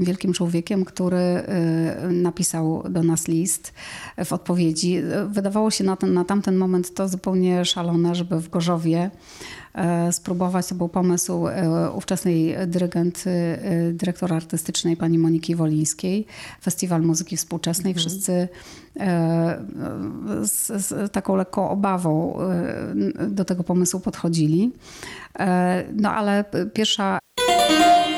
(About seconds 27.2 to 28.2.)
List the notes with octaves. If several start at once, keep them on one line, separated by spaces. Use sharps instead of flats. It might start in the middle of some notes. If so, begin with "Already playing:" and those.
B4
F4
D5
D#4
F4